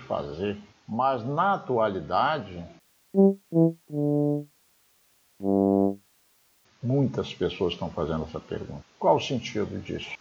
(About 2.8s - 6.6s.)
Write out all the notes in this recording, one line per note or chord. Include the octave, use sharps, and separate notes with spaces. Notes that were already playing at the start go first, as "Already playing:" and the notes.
G3
E3
D3
G2